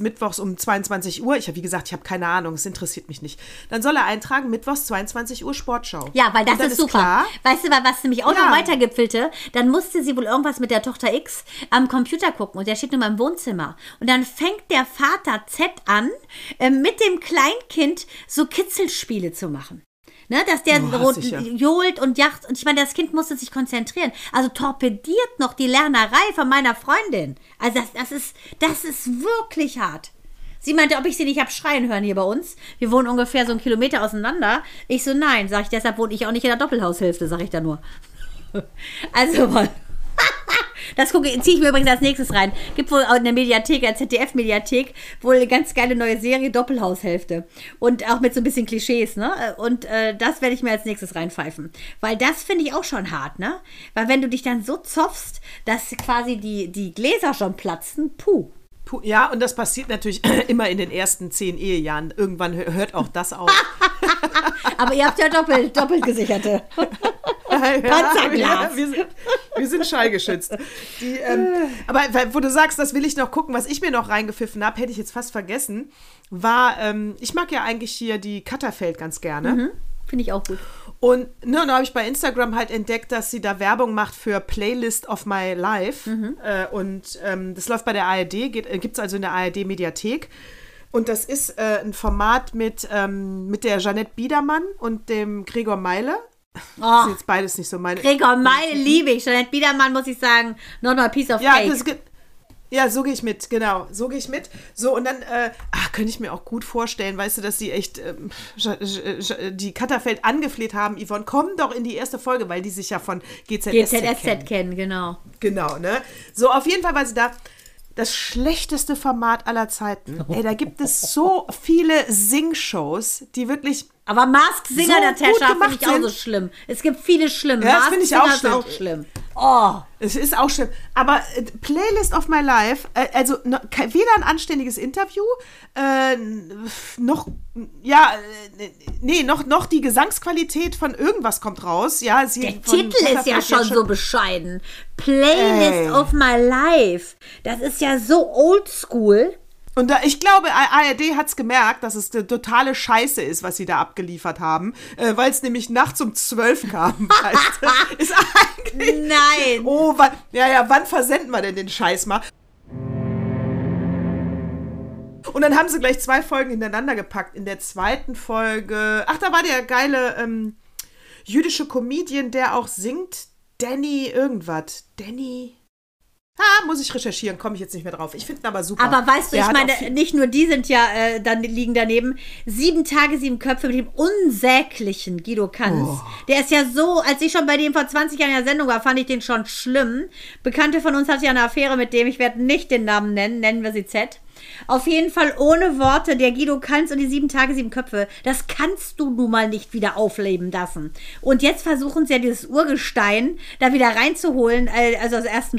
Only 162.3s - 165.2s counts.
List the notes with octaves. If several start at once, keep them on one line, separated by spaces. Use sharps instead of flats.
E2 A2 C3 F3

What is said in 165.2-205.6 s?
Und dann haben sie gleich zwei Folgen hintereinander gepackt. In der zweiten Folge, ach, da war der geile ähm, jüdische Comedian, der auch singt, Danny irgendwas. Danny. Ah, muss ich recherchieren, komme ich jetzt nicht mehr drauf. Ich finde ihn aber super. Aber weißt du, Der ich meine, nicht nur die sind ja, äh, dann liegen daneben. Sieben Tage, sieben Köpfe mit dem unsäglichen Guido Kanz. Oh. Der ist ja so, als ich schon bei dem vor 20 Jahren in der Sendung war, fand ich den schon schlimm. Bekannte von uns hat ja eine Affäre mit dem, ich werde nicht den Namen nennen, nennen wir sie Z. Auf jeden Fall ohne Worte, der Guido Kanz und die sieben Tage, sieben Köpfe, das kannst du nun mal nicht wieder aufleben lassen. Und jetzt versuchen sie ja dieses Urgestein da wieder reinzuholen, äh, also aus der ersten